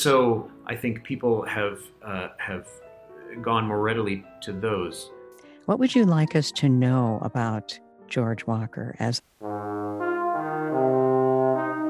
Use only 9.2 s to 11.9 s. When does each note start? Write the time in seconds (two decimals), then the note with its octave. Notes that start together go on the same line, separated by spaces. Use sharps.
9.42 G#2
9.99 F4
10.33 D#3
10.71 C3
11.55 D#4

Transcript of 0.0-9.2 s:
so I think people have uh, have gone more readily to those. What would you like us to know about George Walker as